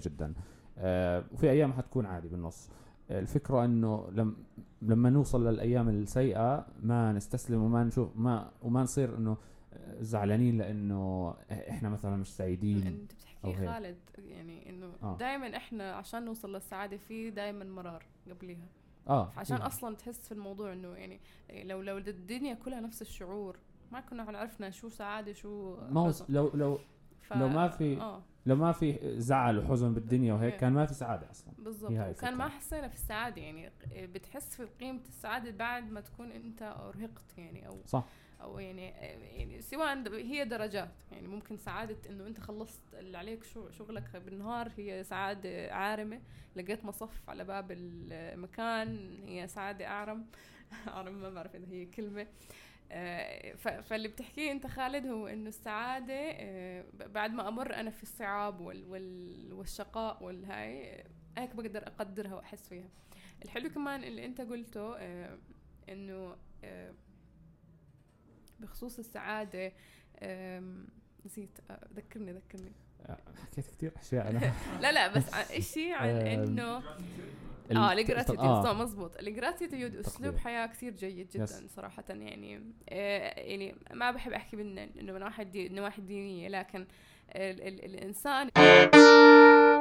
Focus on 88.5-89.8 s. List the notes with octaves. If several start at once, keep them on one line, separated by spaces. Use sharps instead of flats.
F2 D3
D4 A#4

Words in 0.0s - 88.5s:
جدا آه، وفي أيام حتكون عادي بالنص آه، الفكرة إنه لم لما نوصل للأيام السيئة ما نستسلم وما نشوف ما وما نصير إنه زعلانين لأنه إحنا مثلا مش سعيدين أنت بتحكي. خالد يعني إنه آه. دائما إحنا عشان نوصل للسعادة في دائما مرار قبليها آه عشان. أصلا تحس في الموضوع إنه يعني لو لو الدنيا كلها نفس الشعور ما كنا عرفنا شو سعادة شو ما هو. لو لو ف... لو ما في- آه لو ما في زعل وحزن بالدنيا وهيك إيه. كان ما في سعادة أصلا بالضبط الفكرة. ما حسينا في السعادة يعني بتحس في قيمة السعادة بعد ما تكون أنت أرهقت يعني أو صح أو يعني يعني سواء هي درجات. يعني ممكن سعادة إنه أنت خلصت اللي عليك شغلك بالنهار هي سعادة عارمة. لقيت مصف على باب المكان هي سعادة أعرم. أعرم ما بعرف إذا هي كلمة. آه، فاللي بتحكيه أنت خالد هو إنه السعادة آه، بعد ما أمر أنا في الصعاب وال وال والشقاء والهاي هيك بقدر أقدرها وأحس فيها. الحلو كمان اللي أنت قلته آه، إنه بخصوص السعادة نسيت آه، ذكرني ذكرني آه، حكيت كثير أشياء أنا لا لا بس إشي عن إنه آه ال gratitude آه. مزبوط ال gratitude أسلوب. حياة كثير جيد جدا yes. صراحة يعني آه يعني ما بحب أحكي من إنه من واحد دي نواحي دينية لكن ال ال الإنسان